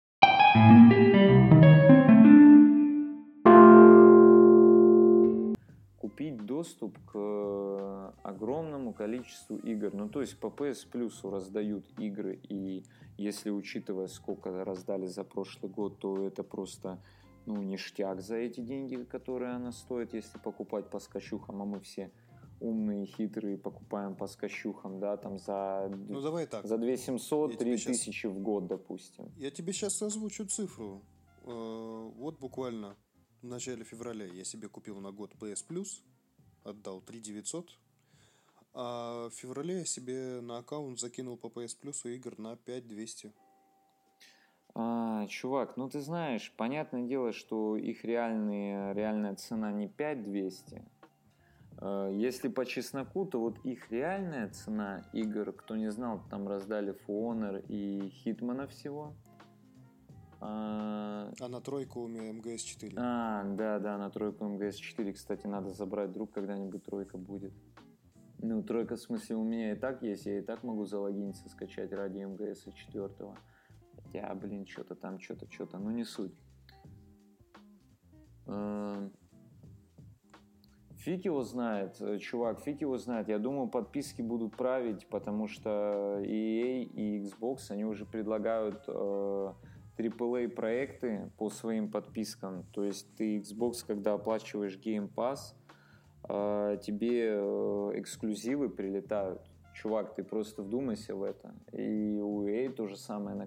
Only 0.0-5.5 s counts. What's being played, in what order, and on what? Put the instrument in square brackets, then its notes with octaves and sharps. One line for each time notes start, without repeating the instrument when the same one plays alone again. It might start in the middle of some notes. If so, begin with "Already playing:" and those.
[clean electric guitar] G5
G#5
A2
A#3
G4
G3
C2
D#3
C#5
C4
A3
D4
[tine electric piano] A3 F4 G4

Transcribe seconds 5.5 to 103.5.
купить доступ к э, огромному количеству игр. Ну, то есть по PS Plus раздают игры, и если учитывая, сколько раздали за прошлый год, то это просто ну, ништяк за эти деньги, которые она стоит, если покупать по скачухам, а мы все умные, хитрые, покупаем по скачухам, да, там за, Ну, давай так. за 2 700, Я 3 тебе щас- тысячи в год, допустим. Я тебе сейчас озвучу цифру. Э, Вот буквально в начале февраля я себе купил на год PS Plus, отдал 3 900, а в феврале я себе на аккаунт закинул по PS Plus игр на 5 200. А, чувак, ну ты знаешь, понятное дело, что их реальные, реальная цена не 5200. Э, Если по чесноку, то вот их реальная цена игр, кто не знал, там раздали Honor и Хитмана всего. А, А на тройку у меня МГС 4. а, да, да, на тройку МГС-4, кстати, надо забрать, вдруг когда-нибудь тройка будет. Ну, тройка, в смысле, у меня и так есть, я и так могу залогиниться, скачать ради МГС-4. Хотя, блин, что-то там, что-то, что-то, ну не суть. Эм, Фиг его знает, э, чувак, фиг его знает. Я думаю, подписки будут править, потому что EA и Xbox, они уже предлагают э, AAA проекты по своим подпискам. То есть ты Xbox, когда оплачиваешь Game Pass, э, тебе э, эксклюзивы прилетают. Чувак, ты просто вдумайся в это. И у EA то же самое на